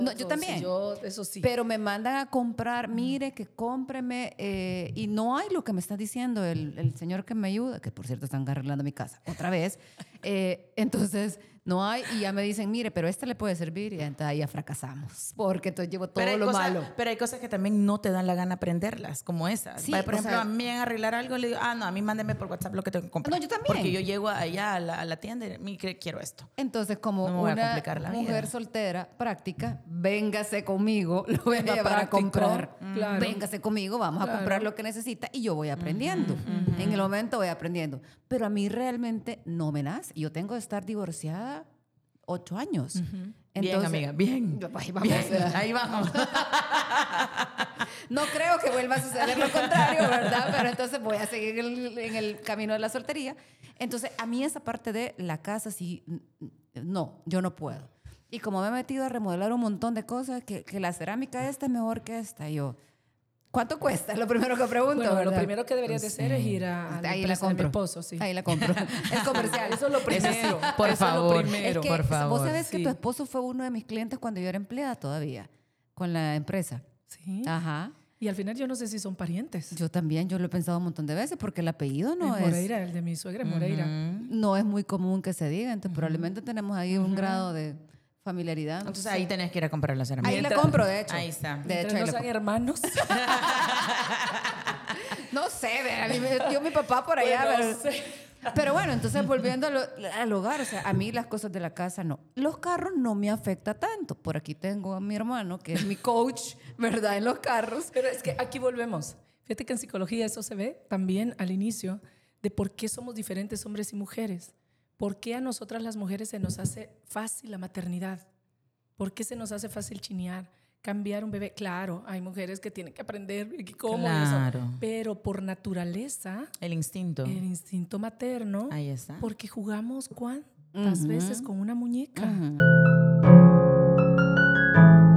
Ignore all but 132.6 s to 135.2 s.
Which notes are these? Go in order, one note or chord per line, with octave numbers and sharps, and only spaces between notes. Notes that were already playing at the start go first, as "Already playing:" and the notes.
Already playing: C3 E3 A3 F#6
E6
C#2 C#3 F3
E6
F6
F#6
G#6
A2 E3 G#3 A6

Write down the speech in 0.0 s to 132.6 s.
No, yo también. sí, yo, eso sí. Pero me mandan a comprar, mire, que cómpreme. eh, y no hay lo que me está diciendo el, el señor que me ayuda, que por cierto están arreglando mi casa otra vez. Eh, entonces, no hay. Y ya me dicen, mire, pero este le puede servir. Y entonces ahí ya fracasamos. Porque entonces llevo todo lo cosas, malo. pero hay cosas que también no te dan la gana aprenderlas, como esas. Sí, por ejemplo, sea- a mí me a arreglar algo, le digo, ah, no, a mí mándeme por WhatsApp lo que tengo que comprar. No, yo también. Porque yo llego allá a la, a la tienda y "Mi, que quiero esto. Entonces, como No me voy a una complicar la mujer vida. soltera, práctica, véngase conmigo, lo voy a Venga, llevar a comprar. claro. Véngase conmigo, vamos a comprar lo que necesita y yo voy aprendiendo. En el momento voy aprendiendo. Pero a mí realmente no me nace. Yo tengo que estar divorciada ocho años. bien, amiga, bien. Ahí vamos. Bien, ahí vamos. No creo que vuelva a suceder lo contrario, ¿verdad? Pero entonces voy a seguir en el, en el camino de la soltería. Entonces, a mí esa parte de la casa, sí, no, yo no puedo. Y como me he metido a remodelar un montón de cosas, que, que la cerámica esta es mejor que esta, yo, ¿cuánto cuesta? Es lo primero que pregunto, bueno, lo primero que deberías de hacer es ir a, Ahí la empresa de mi compro. esposo, sí. Ahí la compro. es comercial. Eso es lo primero. por Eso es lo favor. primero. Es que por favor. vos sabés que tu esposo fue uno de mis clientes cuando yo era empleada todavía, con la empresa. Sí. Ajá. Y al final yo no sé si son parientes. Yo también, yo lo he pensado un montón de veces porque el apellido no es es, Moreira, el de mi suegra es Moreira. no es muy común que se diga, entonces probablemente tenemos ahí un grado de familiaridad. no Entonces sé. ahí tenés que ir a comprar la cerámica. ahí la compro, de hecho. Ahí está. De hecho, ahí no la compro. hermanos. No sé, a mí me dio mi papá por allá. Bueno, pero, sí. pero bueno, entonces volviendo lo- al hogar, o sea, a mí las cosas de la casa no. Los carros no me afecta tanto. Por aquí tengo a mi hermano, que es mi coach, ¿verdad? En los carros. Pero es que aquí volvemos. Fíjate que en psicología eso se ve también al inicio de por qué somos diferentes hombres y mujeres. ¿Por qué a nosotras las mujeres se nos hace fácil la maternidad? ¿Por qué se nos hace fácil chinear? Cambiar un bebé. Claro, hay mujeres que tienen que aprender y cómo y eso. Claro. Pero por naturaleza, El instinto. el instinto materno, Ahí está. porque jugamos cuántas veces con una muñeca.